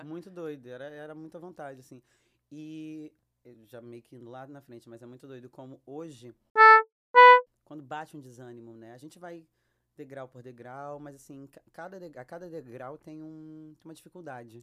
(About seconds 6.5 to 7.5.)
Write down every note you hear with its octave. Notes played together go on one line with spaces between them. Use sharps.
A4
B4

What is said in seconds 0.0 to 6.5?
Muito doido, era, era muita vontade, assim. E já meio que indo lá na frente, mas é muito doido como hoje,